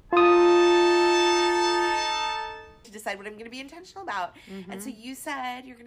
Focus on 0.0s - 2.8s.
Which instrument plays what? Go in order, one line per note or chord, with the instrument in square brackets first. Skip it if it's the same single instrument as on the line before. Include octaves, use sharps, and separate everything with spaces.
[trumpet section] D#4 A4 A5 [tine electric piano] F4 D#6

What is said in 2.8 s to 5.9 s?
to decide what I'm going to be intentional about. And so mm-hmm. you said you're going